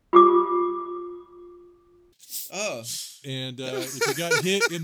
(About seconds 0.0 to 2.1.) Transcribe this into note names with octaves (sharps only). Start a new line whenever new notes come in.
F4 G4 D6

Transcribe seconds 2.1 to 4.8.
Oh. And uh, if you got hit in